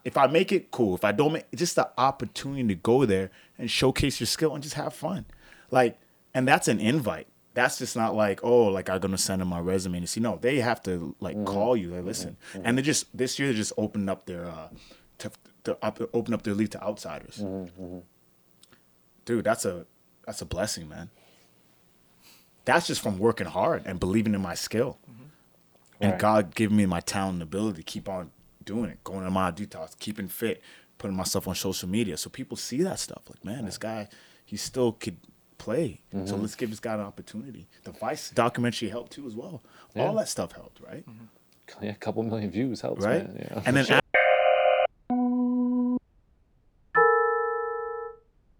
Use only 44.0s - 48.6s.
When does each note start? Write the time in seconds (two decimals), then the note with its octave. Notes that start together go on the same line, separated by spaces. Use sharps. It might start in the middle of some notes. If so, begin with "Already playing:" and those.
44.14 C5 D5 D#5 F5 F#5
45.10 B3
46.95 A4 A#4 G#5 B5 E6 A6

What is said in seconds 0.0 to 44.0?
If I make it, cool. If I don't make just the opportunity to go there and showcase your skill and just have fun. Like, and that's an invite. That's just not like, oh, like I'm gonna send them my resume and see. No, they have to like mm-hmm. call you. Like, listen. Mm-hmm. And they just this year they just opened up their uh to, to up, open up their league to outsiders. Dude, that's a that's a blessing, man. That's just from working hard and believing in my skill and Right. God giving me my talent and ability to keep on doing it, going to Myo Detox, keeping fit, putting myself on social media. So people see that stuff. Like, man, this guy, he still could play. Mm-hmm. So let's give this guy an opportunity. The Vice documentary helped too as well. Yeah. All that stuff helped, right? Yeah, a couple million views helps, Right. man. Yeah, and then sure.